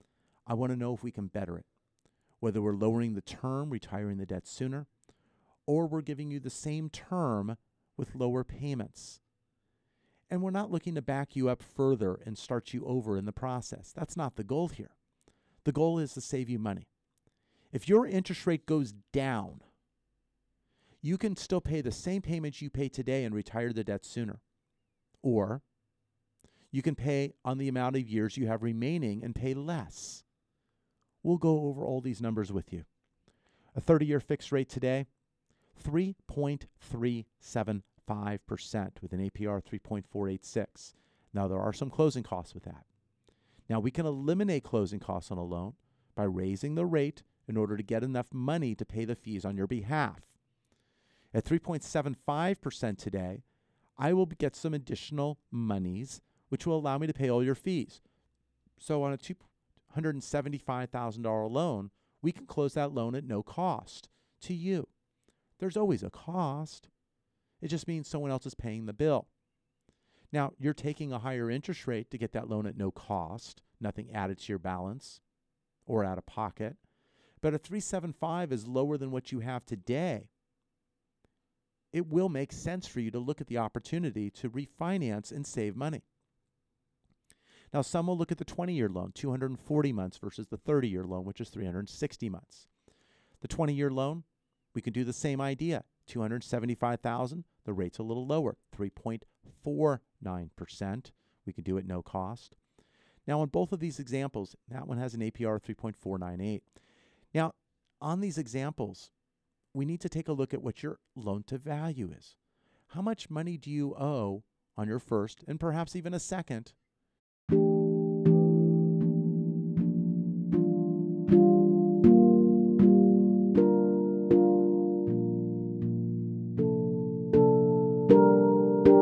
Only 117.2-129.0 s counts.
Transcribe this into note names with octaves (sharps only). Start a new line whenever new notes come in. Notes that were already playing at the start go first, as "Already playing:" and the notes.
E3 A3 D4 G4
E3 A3 D4 G4
F3 A#3 D4
F3 A#3 D4
E3 G3 D4 F4
E3 G3 D4 F4
G3 A#3 F4
G3 A#3 F4
G3 D4 F4 A#4
G3 D4 F4 A#4
A#2 F3 A#3
A#2 F3 A#3
C3 F3 A#3 D4 A4
C3 F3 A#3 D4 A4
G3 D4 G4 A#4
G3 D4 G4 A#4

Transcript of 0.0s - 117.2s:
I want to know if we can better it. Whether we're lowering the term, retiring the debt sooner, or we're giving you the same term with lower payments. And we're not looking to back you up further and start you over in the process. That's not the goal here. The goal is to save you money. If your interest rate goes down, you can still pay the same payments you pay today and retire the debt sooner. Or you can pay on the amount of years you have remaining and pay less. We'll go over all these numbers with you. A 30 year fixed rate today, 3.37 5% with an APR 3.486. Now, there are some closing costs with that. Now, we can eliminate closing costs on a loan by raising the rate in order to get enough money to pay the fees on your behalf. At 3.75% today, I will get some additional monies, which will allow me to pay all your fees. So, on a $275,000 loan, we can close that loan at no cost to you. There's always a cost. It just means someone else is paying the bill. Now, you're taking a higher interest rate to get that loan at no cost, nothing added to your balance or out of pocket. But a 375 is lower than what you have today. It will make sense for you to look at the opportunity to refinance and save money. Now, some will look at the 20 year loan, 240 months, versus the 30 year loan, which is 360 months. The 20 year loan, we can do the same idea. 275,000, the rate's a little lower, 3.49%. We can do it no cost. Now, in both of these examples, that one has an APR of 3.498. Now, on these examples, we need to take a look at what your loan to value is. How much money do you owe on your first and perhaps even a second